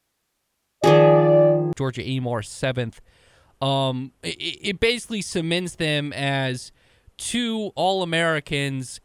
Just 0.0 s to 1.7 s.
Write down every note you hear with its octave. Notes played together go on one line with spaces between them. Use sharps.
D#3 F3 G#4 D5